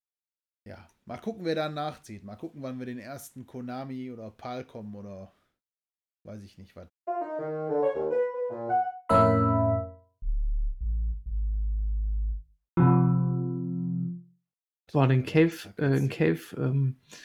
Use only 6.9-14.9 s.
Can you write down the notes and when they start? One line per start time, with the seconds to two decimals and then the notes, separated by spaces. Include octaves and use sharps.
7.07 F4
7.20 D#4
7.39 D#3
7.69 D3
7.82 C#5
7.95 D#2
8.11 B4
8.34 B4
8.49 A#2
8.70 F#5
9.09 F2 A2 C#4 A#4 E5 B5
10.22 D1
10.81 A1
11.26 G#1
12.77 C3 F3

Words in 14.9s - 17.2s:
Boah, den Cave, äh, den Cave ähm,